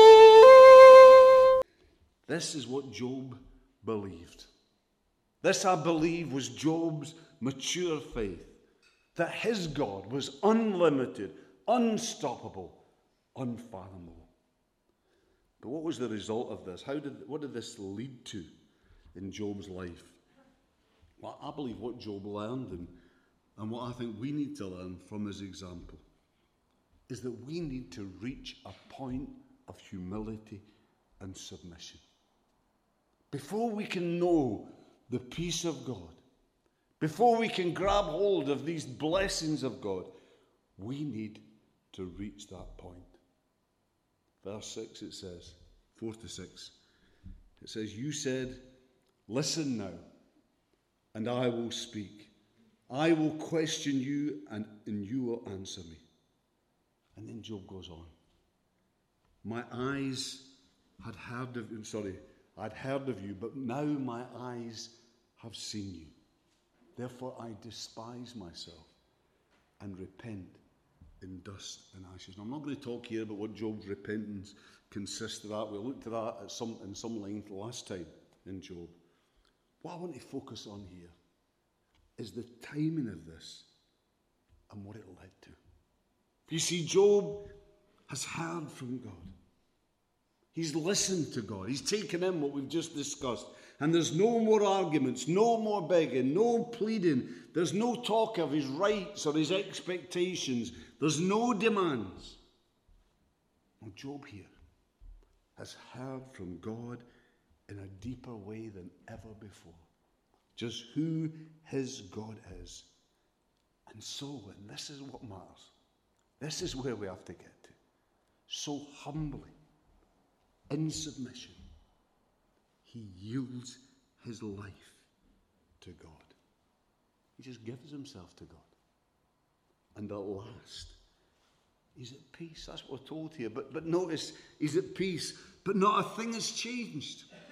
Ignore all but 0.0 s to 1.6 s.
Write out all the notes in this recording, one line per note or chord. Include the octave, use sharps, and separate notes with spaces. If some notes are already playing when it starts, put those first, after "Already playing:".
Already playing: A4
C5